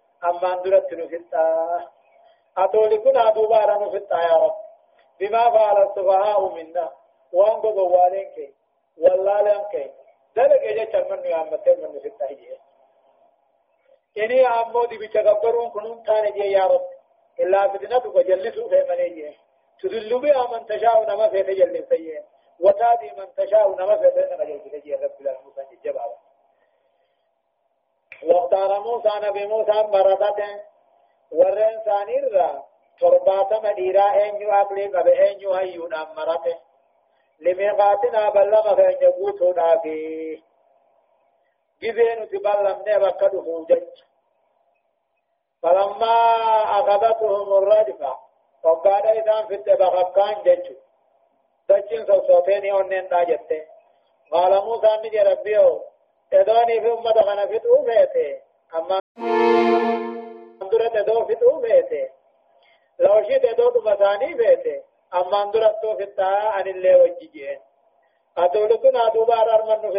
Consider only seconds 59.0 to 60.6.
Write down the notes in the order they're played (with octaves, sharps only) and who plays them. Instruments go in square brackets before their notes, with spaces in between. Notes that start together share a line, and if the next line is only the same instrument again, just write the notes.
[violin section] A#3 F4 A4